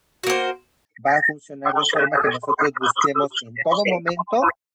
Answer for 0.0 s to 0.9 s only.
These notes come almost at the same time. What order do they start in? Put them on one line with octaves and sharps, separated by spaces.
F#4 A#3 C5